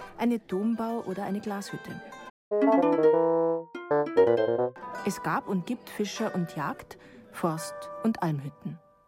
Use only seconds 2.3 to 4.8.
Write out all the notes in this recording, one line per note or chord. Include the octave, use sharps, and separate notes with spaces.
G#3
C#4
A3
C#4
F3
E3 D4
E4
D#3
A#4
E3
F4
D3
E4
F#2 A#4
A#2 B4
A2 C5
A#2
B2